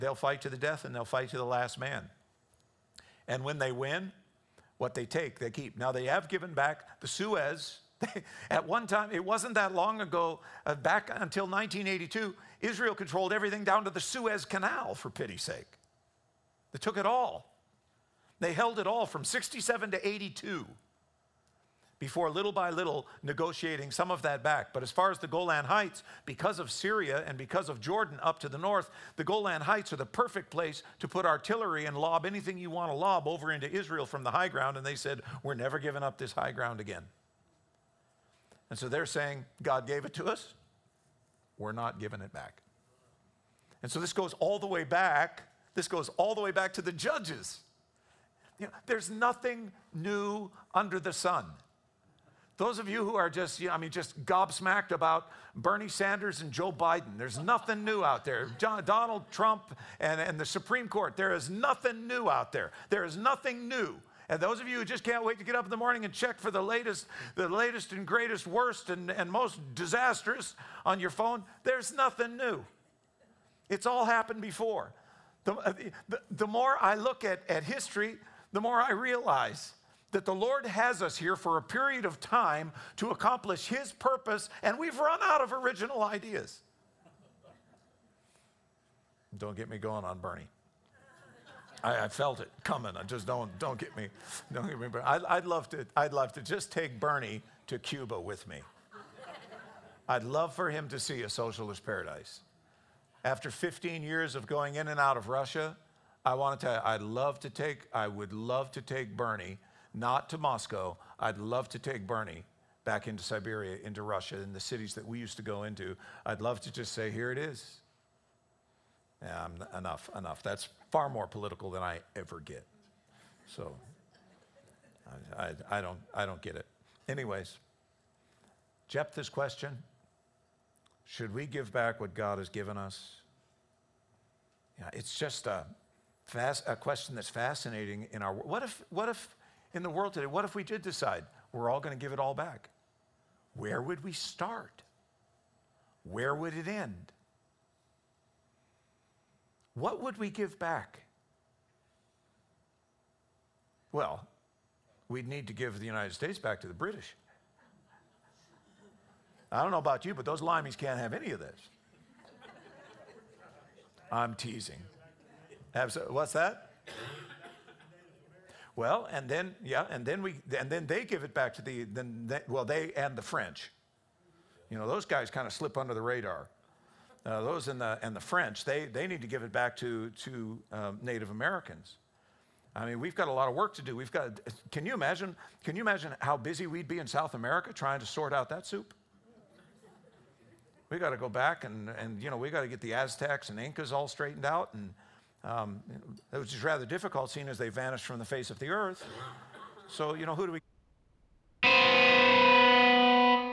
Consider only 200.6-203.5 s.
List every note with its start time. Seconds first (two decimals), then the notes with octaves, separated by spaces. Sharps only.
201.64 B3 C5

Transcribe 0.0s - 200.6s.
they'll fight to the death and they'll fight to the last man. And when they win, what they take, they keep. Now, they have given back the Suez. At one time, it wasn't that long ago, uh, back until 1982, Israel controlled everything down to the Suez Canal, for pity's sake. They took it all. They held it all from 67 to 82 before little by little negotiating some of that back. But as far as the Golan Heights, because of Syria and because of Jordan up to the north, the Golan Heights are the perfect place to put artillery and lob anything you want to lob over into Israel from the high ground. And they said, We're never giving up this high ground again. And so they're saying, God gave it to us, we're not giving it back. And so this goes all the way back. This goes all the way back to the judges. You know, there's nothing new under the sun. Those of you who are just, you know, I mean, just gobsmacked about Bernie Sanders and Joe Biden, there's nothing new out there. John, Donald Trump and, and the Supreme Court, there is nothing new out there. There is nothing new. And those of you who just can't wait to get up in the morning and check for the latest, the latest and greatest, worst and, and most disastrous on your phone, there's nothing new. It's all happened before. The, uh, the, the more I look at, at history, the more I realize that the Lord has us here for a period of time to accomplish His purpose, and we've run out of original ideas. Don't get me going on Bernie. I, I, felt it coming. I just don't don't get me don't get me. I'd, I'd love to I'd love to just take Bernie to Cuba with me. I'd love for him to see a socialist paradise. After 15 years of going in and out of Russia, I want to tell you, I'd love to take, I would love to take Bernie, not to Moscow, I'd love to take Bernie back into Siberia, into Russia, in the cities that we used to go into. I'd love to just say, here it is. Yeah, enough, enough. That's far more political than I ever get. So I, I, I don't, I don't get it. Anyways, Jephthah's question should we give back what God has given us? Yeah, it's just a, fast, a question that's fascinating in our what if what if in the world today, what if we did decide we're all going to give it all back? Where would we start? Where would it end? What would we give back? Well, we'd need to give the United States back to the British. I don't know about you, but those limeys can't have any of this. I'm teasing. What's that? Well, and then yeah, and then we and then they give it back to the then they, well they and the French. You know those guys kind of slip under the radar. Uh, those and the and the French they they need to give it back to to um, Native Americans. I mean, we've got a lot of work to do. We've got. Can you imagine? Can you imagine how busy we'd be in South America trying to sort out that soup? we got to go back and, and you know, we got to get the Aztecs and Incas all straightened out. And um, it was just rather difficult seeing as they vanished from the face of the earth. So, you know, who do we